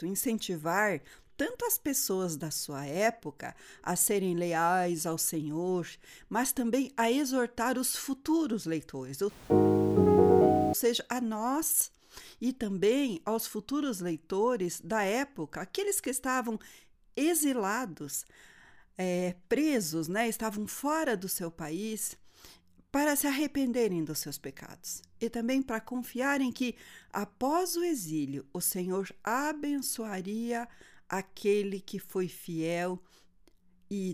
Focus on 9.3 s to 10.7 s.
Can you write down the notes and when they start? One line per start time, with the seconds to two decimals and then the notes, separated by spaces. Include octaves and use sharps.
9.50 G#2 D#3 G#3 F#4 A#4
9.95 F#2 D#3 F#3 G#4
10.06 G#4
10.18 F#4 A#4
10.29 F#4 A#4
10.41 F#2 D#3 G#3 D#5 F#5